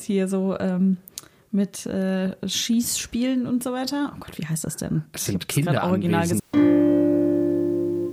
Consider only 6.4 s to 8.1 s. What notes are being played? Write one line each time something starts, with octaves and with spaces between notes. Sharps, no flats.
G#2 F3 D4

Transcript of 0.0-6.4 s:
hier so ähm, mit äh, Schießspielen und so weiter. Oh Gott, wie heißt das denn? Es sind ich Kinder grad original anwesend.